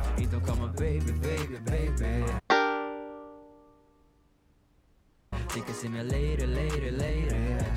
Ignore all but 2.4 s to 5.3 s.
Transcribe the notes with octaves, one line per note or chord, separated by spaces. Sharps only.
D4 G4 A#4